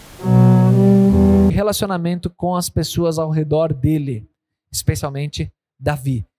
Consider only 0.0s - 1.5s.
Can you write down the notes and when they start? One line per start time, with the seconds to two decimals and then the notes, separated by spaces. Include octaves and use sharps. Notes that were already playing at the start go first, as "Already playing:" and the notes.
0.22 B2 F#3
0.75 G3
1.10 E2 G3